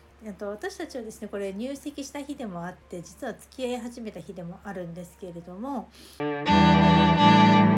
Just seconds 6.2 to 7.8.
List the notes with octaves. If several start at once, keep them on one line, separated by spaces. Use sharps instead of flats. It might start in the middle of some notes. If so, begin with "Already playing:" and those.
Already playing: D3
E2 E3 G3 D4
D4
A2 E3 G3 D4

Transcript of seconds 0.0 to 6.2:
と私たちはですねこれ入籍した日でもあって実は付き合い始めた日でもあるんですけれども